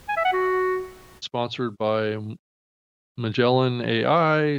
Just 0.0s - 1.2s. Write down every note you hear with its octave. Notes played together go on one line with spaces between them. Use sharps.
G#5
E5
F#5
F#4